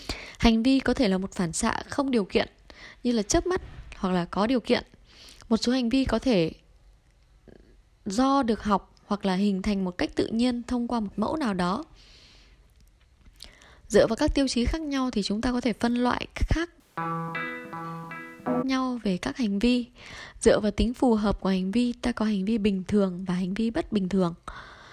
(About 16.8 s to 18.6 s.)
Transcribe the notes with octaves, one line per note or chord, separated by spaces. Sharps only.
E3
B3 E4
E3
B3 E4
E3 B3 D#4